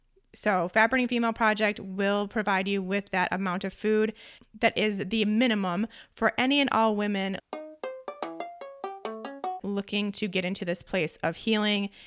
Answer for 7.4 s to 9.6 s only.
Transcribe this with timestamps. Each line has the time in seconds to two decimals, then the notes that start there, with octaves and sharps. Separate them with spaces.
7.53 D#4
7.83 C5
8.08 D5
8.22 E3
8.40 F5
8.61 C#5
8.84 G4
9.05 A3
9.25 C#4
9.44 F#4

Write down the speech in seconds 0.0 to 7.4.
So, Fat Burning Female Project will provide you with that amount of food that is the minimum for any and all women